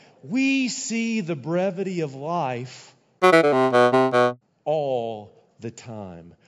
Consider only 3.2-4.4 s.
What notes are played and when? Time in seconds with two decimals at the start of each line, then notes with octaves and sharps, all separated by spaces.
3.23 F#3
3.32 E3
3.43 D3
3.53 C3
3.73 B2
3.92 C3
4.13 B2